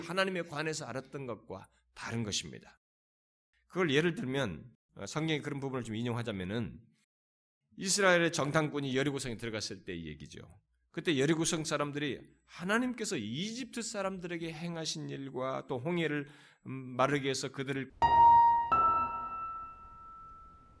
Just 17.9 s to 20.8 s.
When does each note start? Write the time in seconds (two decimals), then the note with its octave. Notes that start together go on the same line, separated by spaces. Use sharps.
18.02 A#5
18.72 E6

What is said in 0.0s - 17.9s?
하나님에 관해서 알았던 것과 다른 것입니다. 그걸 예를 들면 어, 성경의 그런 부분을 좀 인용하자면은 이스라엘의 정탐꾼이 여리고성에 들어갔을 때 얘기죠. 그때 여리고성 사람들이 하나님께서 이집트 사람들에게 행하신 일과 또 홍해를 음, 마르게 해서 그들을